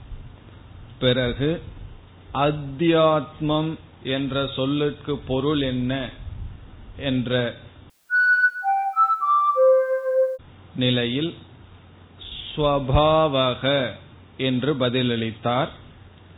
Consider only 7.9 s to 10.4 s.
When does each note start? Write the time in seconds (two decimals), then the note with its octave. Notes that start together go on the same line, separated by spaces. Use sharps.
8.12 F#6
8.63 G5
8.94 E6
9.21 D6
9.56 C5